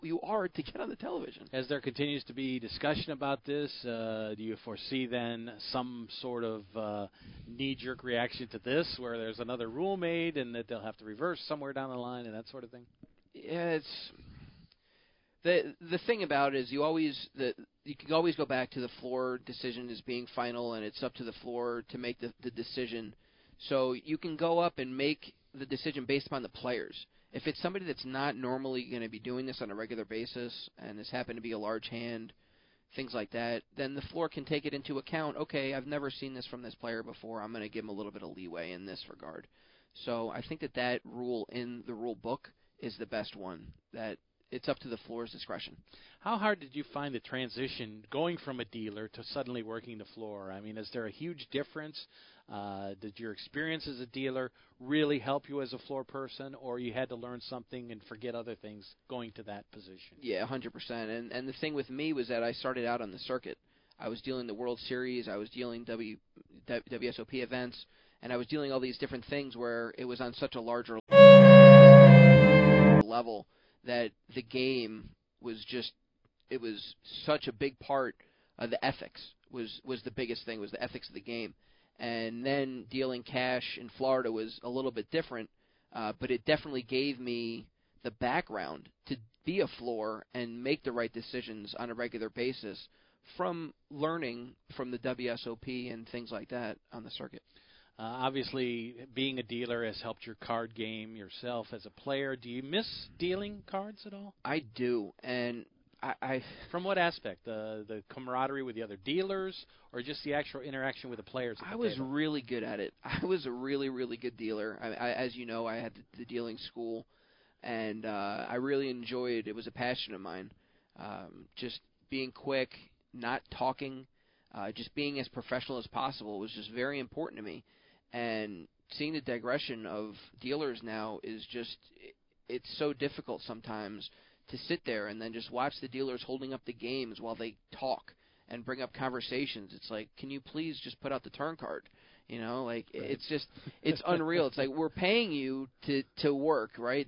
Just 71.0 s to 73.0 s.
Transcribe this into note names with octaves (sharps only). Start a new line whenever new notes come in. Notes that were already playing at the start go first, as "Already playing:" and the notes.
C#3 E3 G3 C#5
C#5
C5
D#2 D3 G3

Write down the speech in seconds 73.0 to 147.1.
level that the game was just it was such a big part of the ethics was was the biggest thing was the ethics of the game and then dealing cash in Florida was a little bit different uh, but it definitely gave me the background to be a floor and make the right decisions on a regular basis from learning from the WSOP and things like that on the circuit. Uh, obviously, being a dealer has helped your card game yourself as a player. Do you miss dealing cards at all? I do, and I, I From what aspect? The the camaraderie with the other dealers, or just the actual interaction with the players? At the I was table? really good at it. I was a really, really good dealer. I, I, as you know, I had the, the dealing school, and uh, I really enjoyed. It It was a passion of mine. Um, just being quick, not talking, uh, just being as professional as possible was just very important to me. And seeing the digression of dealers now is just it's so difficult sometimes to sit there and then just watch the dealers holding up the games while they talk and bring up conversations. It's like, can you please just put out the turn card? You know, like it's just it's unreal. It's like we're paying you to to work, right?